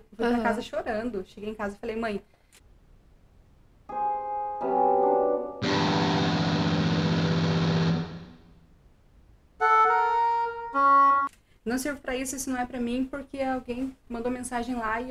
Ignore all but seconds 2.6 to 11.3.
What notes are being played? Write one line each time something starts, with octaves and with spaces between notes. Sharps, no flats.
G#4 C5
C3 F#3 B3 C#4
D4
E2 G2
A4 F#5
A#4
C#4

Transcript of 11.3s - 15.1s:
não sirvo pra isso, isso não é pra mim, porque alguém mandou mensagem lá e